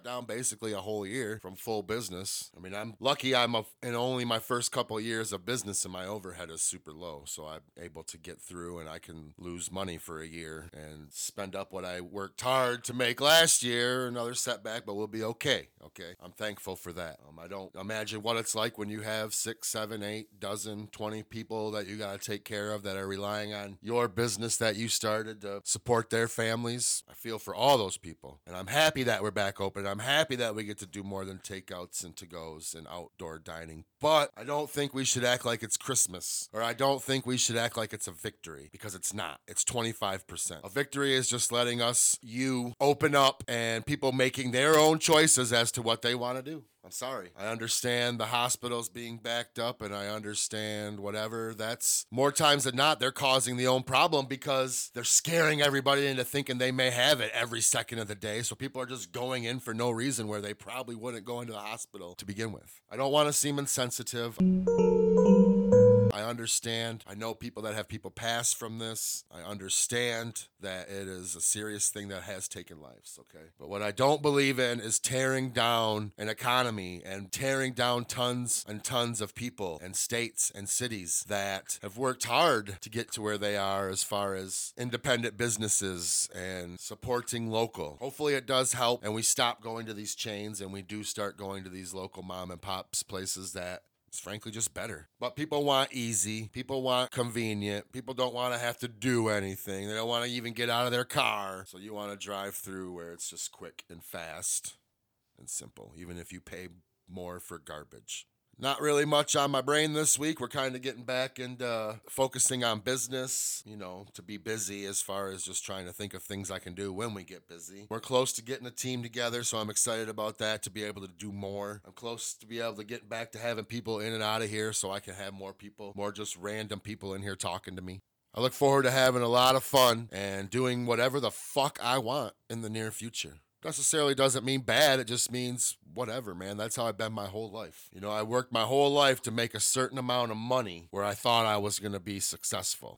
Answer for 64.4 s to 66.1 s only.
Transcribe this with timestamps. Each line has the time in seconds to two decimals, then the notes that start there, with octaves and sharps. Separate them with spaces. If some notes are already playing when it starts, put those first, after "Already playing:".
Already playing: F#3
64.67 A#4
64.78 F#3 A4
65.17 B4
65.25 G3 A#4
65.72 A2 B4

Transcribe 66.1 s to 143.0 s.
I understand. I know people that have people pass from this. I understand that it is a serious thing that has taken lives, okay? But what I don't believe in is tearing down an economy and tearing down tons and tons of people and states and cities that have worked hard to get to where they are as far as independent businesses and supporting local. Hopefully it does help and we stop going to these chains and we do start going to these local mom and pops places that it's frankly just better. But people want easy. People want convenient. People don't want to have to do anything. They don't want to even get out of their car. So you want to drive through where it's just quick and fast and simple, even if you pay more for garbage. Not really much on my brain this week. We're kind of getting back into uh, focusing on business, you know, to be busy as far as just trying to think of things I can do when we get busy. We're close to getting a team together, so I'm excited about that to be able to do more. I'm close to be able to get back to having people in and out of here so I can have more people, more just random people in here talking to me. I look forward to having a lot of fun and doing whatever the fuck I want in the near future. Necessarily doesn't mean bad. It just means whatever, man. That's how I've been my whole life. You know, I worked my whole life to make a certain amount of money where I thought I was going to be successful.